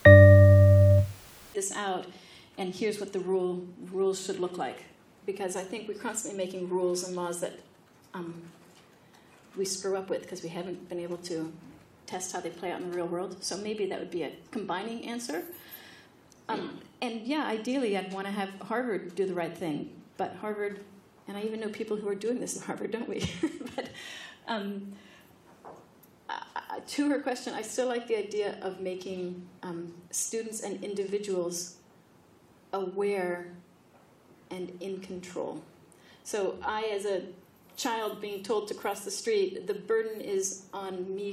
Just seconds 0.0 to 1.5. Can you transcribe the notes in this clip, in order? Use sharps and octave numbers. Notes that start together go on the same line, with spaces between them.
G2 D5 A#6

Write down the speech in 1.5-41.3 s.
this out, and here's what the rule rules should look like. Because I think we're constantly making rules and laws that um, we screw up with because we haven't been able to test how they play out in the real world. So maybe that would be a combining answer. Um, and yeah, ideally, I'd want to have Harvard do the right thing. But Harvard, and I even know people who are doing this in Harvard, don't we? but um, uh, to her question, I still like the idea of making um, students and individuals aware and in control. So I, as a child being told to cross the street, the burden is on me